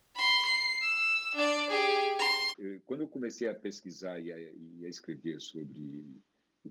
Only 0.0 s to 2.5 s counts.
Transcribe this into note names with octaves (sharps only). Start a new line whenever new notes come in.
B5 C6
C7
E6
D4 D5
G4 G#4
C6